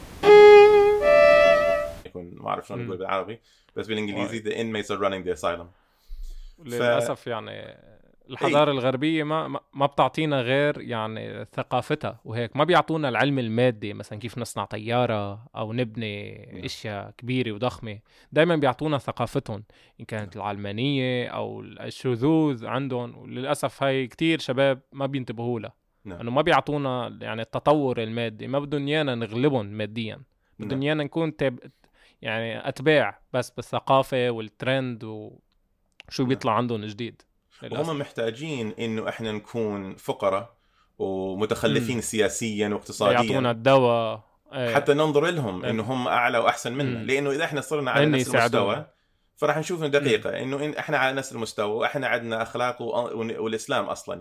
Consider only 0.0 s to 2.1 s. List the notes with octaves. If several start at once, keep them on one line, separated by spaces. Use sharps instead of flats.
G#4
D5 E5